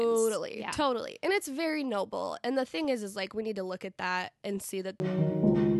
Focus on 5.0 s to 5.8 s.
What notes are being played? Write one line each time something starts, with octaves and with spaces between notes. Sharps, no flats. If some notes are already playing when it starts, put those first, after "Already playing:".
Already playing: D#3 F#3
D#3
C#2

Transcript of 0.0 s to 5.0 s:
Totally. Yeah. Totally. And it's very noble. And the thing is, is like we need to look at that and see that